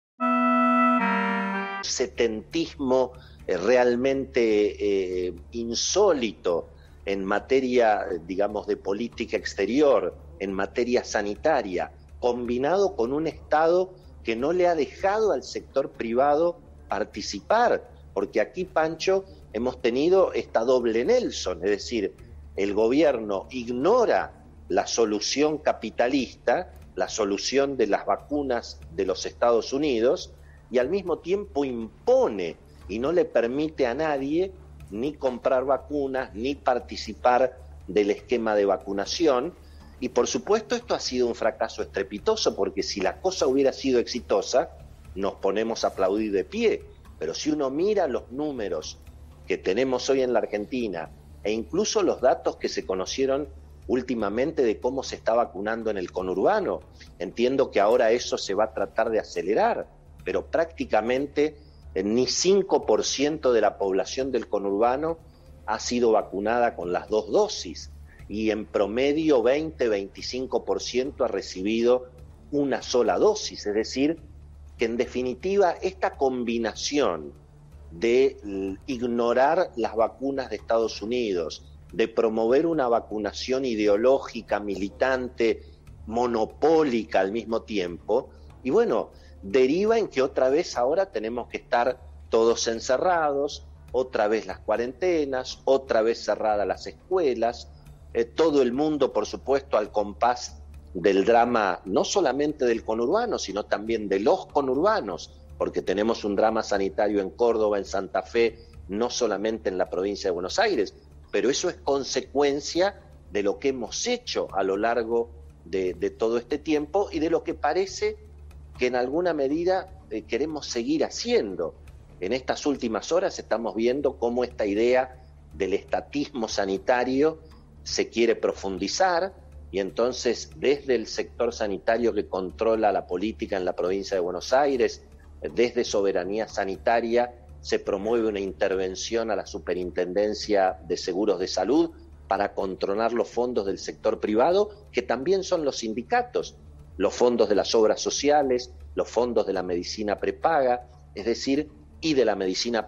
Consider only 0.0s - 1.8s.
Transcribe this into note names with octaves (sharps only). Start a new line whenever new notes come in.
B3 E5
G3 A#3
G4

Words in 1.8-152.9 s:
setentismo eh, realmente eh, insólito en materia, digamos, de política exterior, en materia sanitaria, combinado con un Estado que no le ha dejado al sector privado participar, porque aquí, Pancho, hemos tenido esta doble Nelson, es decir, el gobierno ignora la solución capitalista, la solución de las vacunas de los Estados Unidos, y al mismo tiempo impone y no le permite a nadie ni comprar vacunas, ni participar del esquema de vacunación. Y por supuesto esto ha sido un fracaso estrepitoso, porque si la cosa hubiera sido exitosa, nos ponemos a aplaudir de pie. Pero si uno mira los números que tenemos hoy en la Argentina e incluso los datos que se conocieron últimamente de cómo se está vacunando en el conurbano, entiendo que ahora eso se va a tratar de acelerar, pero prácticamente eh, ni 5% de la población del conurbano ha sido vacunada con las dos dosis y en promedio 20-25% ha recibido una sola dosis. Es decir, que en definitiva esta combinación de ignorar las vacunas de Estados Unidos, de promover una vacunación ideológica, militante, monopólica al mismo tiempo, y bueno, deriva en que otra vez ahora tenemos que estar todos encerrados, otra vez las cuarentenas, otra vez cerradas las escuelas, eh, todo el mundo, por supuesto, al compás del drama, no solamente del conurbano, sino también de los conurbanos, porque tenemos un drama sanitario en Córdoba, en Santa Fe, no solamente en la provincia de Buenos Aires, pero eso es consecuencia de lo que hemos hecho a lo largo de, todo este tiempo y de lo que parece que en alguna medida eh, queremos seguir haciendo. En estas últimas horas estamos viendo cómo esta idea del estatismo sanitario se quiere profundizar y entonces desde el sector sanitario que controla la política en la provincia de Buenos Aires, desde soberanía sanitaria, se promueve una intervención a la Superintendencia de Seguros de Salud para controlar los fondos del sector privado, que también son los sindicatos, los fondos de las obras sociales, los fondos de la medicina prepaga, es decir, y de la medicina